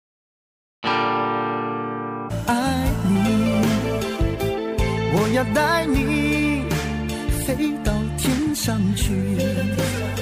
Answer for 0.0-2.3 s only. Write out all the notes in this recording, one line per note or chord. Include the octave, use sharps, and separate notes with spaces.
A#2 D3 G3